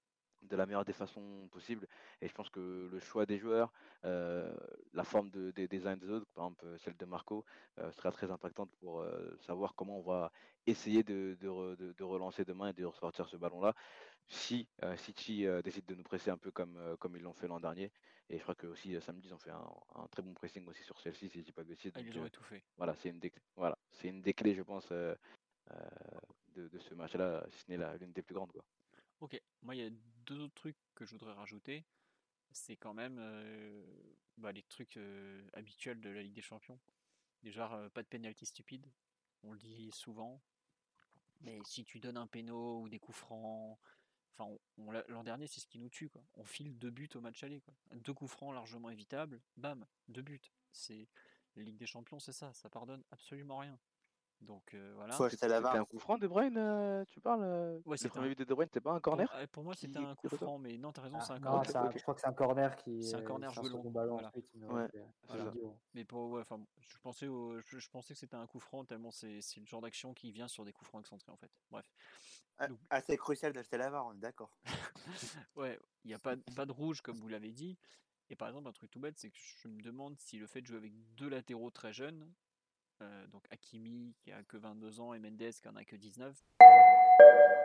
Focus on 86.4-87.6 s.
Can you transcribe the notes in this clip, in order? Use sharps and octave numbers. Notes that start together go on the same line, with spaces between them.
F#5
D5